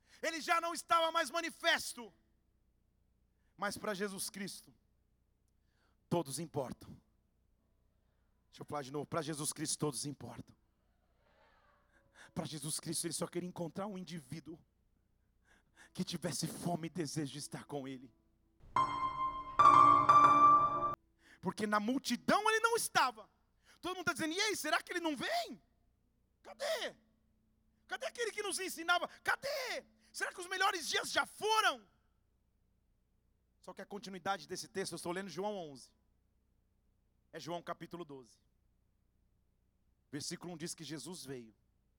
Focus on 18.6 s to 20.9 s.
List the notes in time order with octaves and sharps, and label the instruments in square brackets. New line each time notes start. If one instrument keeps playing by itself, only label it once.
[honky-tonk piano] C6
D6
C#6
C6
C#6
D6
D6